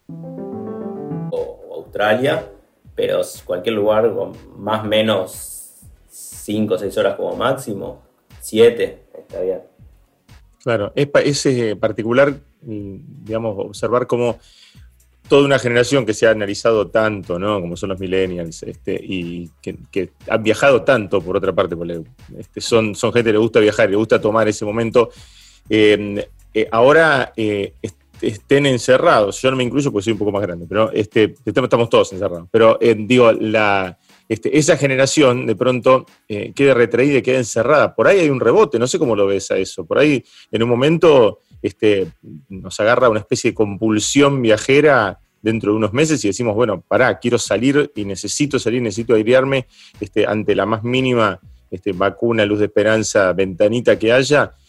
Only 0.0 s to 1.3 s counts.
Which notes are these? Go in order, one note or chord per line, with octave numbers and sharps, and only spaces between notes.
E3
C4
G3
A2
A3
G3
D3
E3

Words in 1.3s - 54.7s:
o Australia, pero cualquier lugar con más o menos 5 o 6 horas como máximo, 7, está bien. Claro, es, es particular, mm, digamos, observar cómo toda una generación que se ha analizado tanto, ¿no? Como son los millennials, este, y que, han viajado tanto, por otra parte, porque este, son, gente que le gusta viajar, le gusta tomar ese momento. Eh, eh, ahora eh, estén encerrados, yo no me incluyo porque soy un poco más grande, pero este, estamos todos encerrados. Pero digo, la, este, esa generación de pronto queda retraída y queda encerrada. Por ahí hay un rebote, no sé cómo lo ves a eso. Por ahí en un momento este, nos agarra una especie de compulsión viajera dentro de unos meses y decimos, bueno, pará, quiero salir y necesito salir, necesito airearme este, ante la más mínima este, vacuna, luz de esperanza, ventanita que haya,